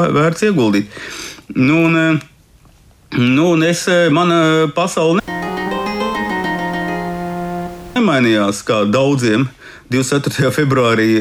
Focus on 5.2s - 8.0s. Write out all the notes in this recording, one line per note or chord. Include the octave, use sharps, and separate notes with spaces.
F3 D#4
G#4
F#3
D#4
G3
C5
G#3 G#4
A3 C5
G#3 D#4
F#3 D#4
F3 D#4
D#4
D#4
G#4